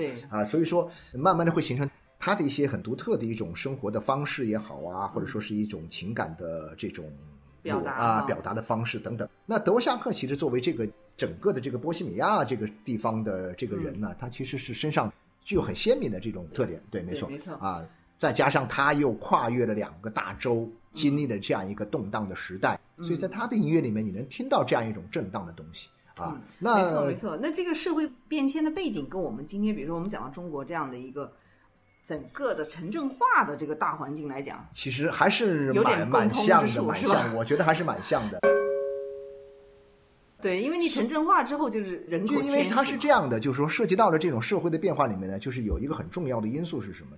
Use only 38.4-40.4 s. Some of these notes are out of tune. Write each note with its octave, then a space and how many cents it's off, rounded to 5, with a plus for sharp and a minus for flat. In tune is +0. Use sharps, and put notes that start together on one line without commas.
G#4 -30 C#5 +0 C#6 -15